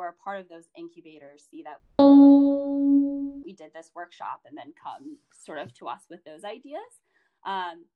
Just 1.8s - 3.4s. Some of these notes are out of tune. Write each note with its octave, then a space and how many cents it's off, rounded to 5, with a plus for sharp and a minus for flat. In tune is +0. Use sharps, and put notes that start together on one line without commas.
C#4 +15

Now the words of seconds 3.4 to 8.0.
we did this workshop and then come sort of to us with those ideas. Um,